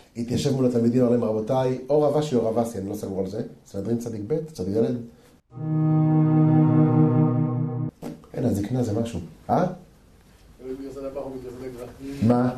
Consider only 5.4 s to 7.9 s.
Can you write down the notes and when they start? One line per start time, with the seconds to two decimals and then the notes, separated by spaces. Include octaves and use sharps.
5.54 B2 D#3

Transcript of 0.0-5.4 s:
התיישב מול התלמידים, אמר להם, רבותיי, או רב אשי או רב אסי, אני לא סגור על זה. סנדרין צדיק ב', צדיק ד',